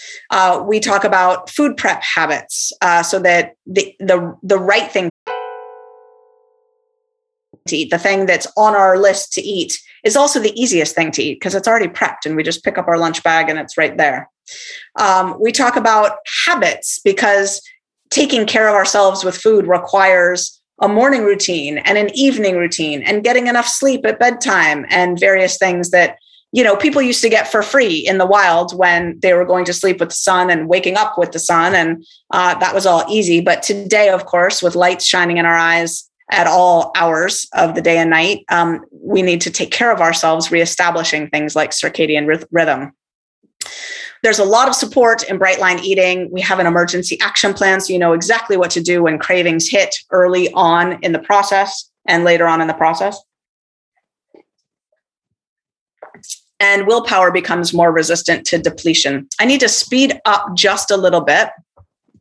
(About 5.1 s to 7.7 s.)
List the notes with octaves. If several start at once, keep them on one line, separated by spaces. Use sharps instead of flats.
A4 B4 C5 F#5 G5